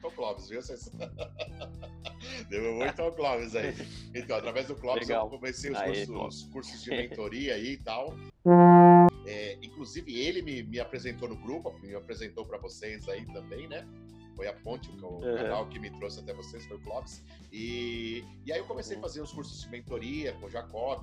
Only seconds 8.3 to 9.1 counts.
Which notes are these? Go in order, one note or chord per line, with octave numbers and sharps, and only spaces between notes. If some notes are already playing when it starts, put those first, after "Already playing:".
F3